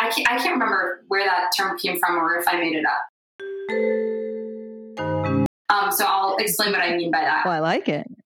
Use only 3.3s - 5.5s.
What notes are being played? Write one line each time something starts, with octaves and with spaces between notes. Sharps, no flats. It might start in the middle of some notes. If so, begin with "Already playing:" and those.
G4
A3 A4 B4 C5
G2 D#3 D#4 C5 G#5
C3 G#3 C#4 G4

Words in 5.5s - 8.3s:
Um, so I'll explain what I mean by that. Well, I like it